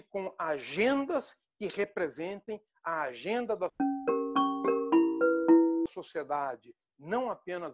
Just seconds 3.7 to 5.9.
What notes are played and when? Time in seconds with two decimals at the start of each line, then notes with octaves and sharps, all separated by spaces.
3.80 C#4
4.08 G4 A#4
4.36 C#4 C#6
4.64 G4 A#4
4.92 E4 B5
5.21 B4
5.48 E4